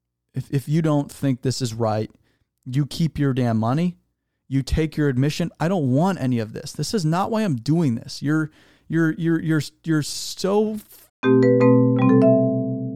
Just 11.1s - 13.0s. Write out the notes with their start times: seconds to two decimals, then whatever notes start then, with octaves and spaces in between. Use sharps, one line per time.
11.23 B2 A3 C4 G4
11.43 B4
11.61 B2 A3 C4 B4
11.97 C3 G3 C4
12.09 A4
12.22 E5